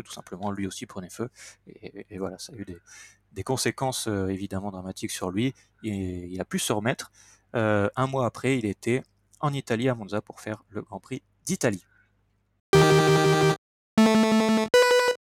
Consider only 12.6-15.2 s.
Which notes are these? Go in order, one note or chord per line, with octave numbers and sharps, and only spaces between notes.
D#3 G4
A3
B4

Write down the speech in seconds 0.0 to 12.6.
tout simplement. Lui aussi prenait feu et, voilà, ça a eu des, des conséquences euh, évidemment dramatiques sur lui. Et il a pu se remettre. Euh, un mois après, il était en Italie à Monza pour faire le Grand Prix d'Italie.